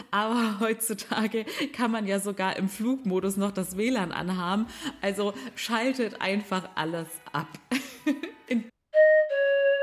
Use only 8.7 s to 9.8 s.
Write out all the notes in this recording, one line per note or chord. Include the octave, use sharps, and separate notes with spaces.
D#5
C#5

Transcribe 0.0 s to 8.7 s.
Aber heutzutage kann man ja sogar im Flugmodus noch das WLAN anhaben. Also schaltet einfach alles ab. In